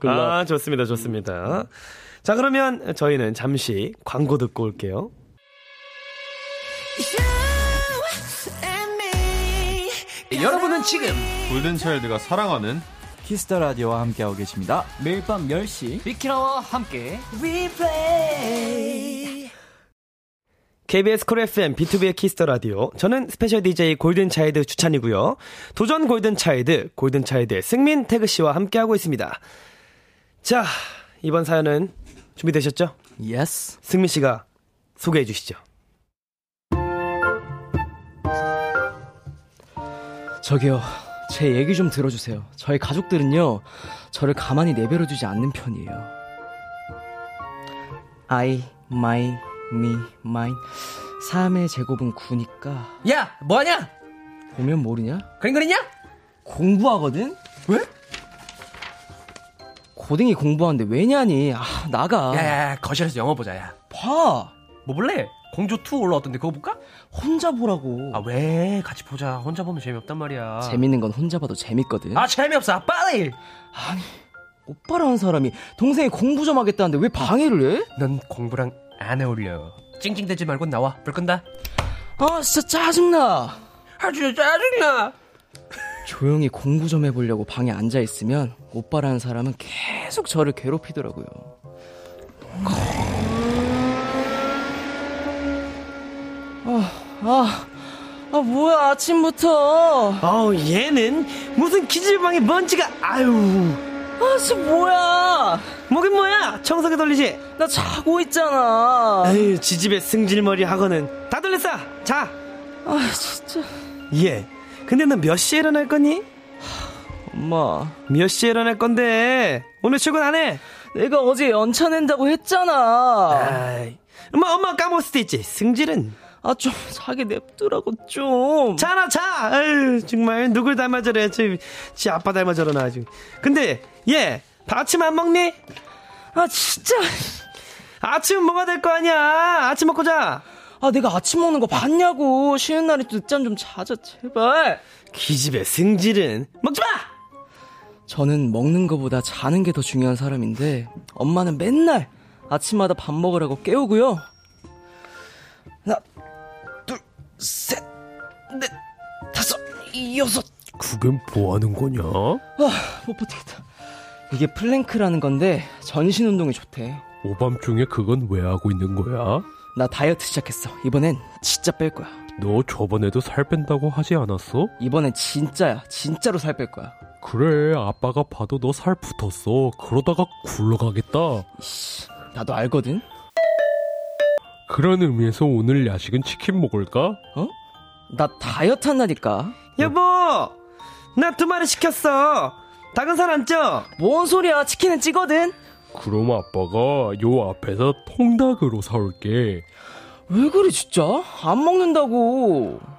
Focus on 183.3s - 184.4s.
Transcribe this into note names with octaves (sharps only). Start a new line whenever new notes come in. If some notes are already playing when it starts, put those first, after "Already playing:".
E5
D#5
D5
D5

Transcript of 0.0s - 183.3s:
아, 좋습니다, 좋습니다. 자, 그러면 저희는 잠시 광고 듣고 올게요. 지금 골든차일드가 사랑하는 키스 더 라디오와 함께하고 계십니다. 매일 밤 10시 비키라와 함께. KBS 쿨 FM 비투비의 키스 더 라디오. 저는 스페셜 DJ 골든 차일드 주찬이고요. 도전 골든 차일드, 골든 차일드의 승민 태그 씨와 함께하고 있습니다. 자, 이번 사연은 준비되셨죠? Yes. 승민 씨가 소개해 주시죠. 저기요. 제 얘기 좀 들어주세요. 저희 가족들은요, 저를 가만히 내버려두지 않는 편이에요. I, my, me, mine. 3의 제곱은 9니까. 야, 뭐하냐? 보면 모르냐? 그림 그리냐? 공부하거든? 왜? 고딩이 공부하는데 왜냐니? 아, 나가. 야 야 야, 거실에서 영화 보자, 야. 봐. 뭐 볼래? 공조 2 올라왔던데 그거 볼까? 혼자 보라고. 아, 왜? 같이 보자. 혼자 보면 재미없단 말이야. 재밌는 건 혼자 봐도 재밌거든. 아, 재미없어. 빨리! 오빠라는 사람이 동생이 공부 좀 하겠다는데 왜 방해를 해? 넌 공부랑 안 어울려. 찡찡대지 말고 나와. 불 끈다. 아, 진짜 짜증나. 아, 진짜 짜증나. 조용히 공부 좀 해보려고 방에 앉아 있으면 오빠라는 사람은 계속 저를 괴롭히더라고요. 아, 아, 아 뭐야 아침부터? 어우, 얘는 무슨 기질방에 먼지가, 아유. 아, 진짜 뭐야? 뭐긴 뭐야? 청소기 돌리지? 나 자고 있잖아. 아유, 지집에 승질머리 하고는 다 돌렸어! 자! 아, 진짜. 예. 근데 너 몇 시에 일어날 거니? 엄마, 몇 시에 일어날 건데? 오늘 출근 안 해? 내가 어제 연차 낸다고 했잖아. 아이. 엄마, 엄마 까먹을 수도 있지. 승질은. 아, 좀 자기 냅두라고 좀. 자나, 자! 아유, 정말, 누굴 닮아 저래. 지, 지 아빠 닮아 저러나, 아주. 근데, 얘, 아침 안 먹니? 아, 진짜. 아침은 먹어야 될거 아니야. 아침 먹고 자. 아, 내가 아침 먹는 거 봤냐고. 쉬는 날에 늦잠 좀 자자, 제발. 기집애 승질은. 먹지 마! 저는 먹는 거보다 자는 게 더 중요한 사람인데, 엄마는 맨날 아침마다 밥 먹으라고 깨우고요. 하나, 여섯. 그게 뭐 하는 거냐? 아, 못 버티겠다. 이게 플랭크라는 건데, 전신 운동에 좋대. 오밤중에 그건 왜 하고 있는 거야? 나 다이어트 시작했어. 이번엔 진짜 뺄 거야. 너 저번에도 살 뺀다고 하지 않았어? 이번엔 진짜야. 진짜로 살 뺄 거야. 그래, 아빠가 봐도 너 살 붙었어. 그러다가 굴러가겠다. 이씨, 나도 알거든?